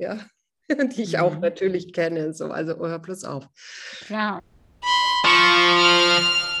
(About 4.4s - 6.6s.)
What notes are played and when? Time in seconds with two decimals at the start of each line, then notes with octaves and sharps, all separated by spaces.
4.84 B5 C6
5.25 F3 C#6
5.79 F6 F7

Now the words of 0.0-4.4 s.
Ja? die ich auch mhm. natürlich kenne. So, also hör plus auf. Klar,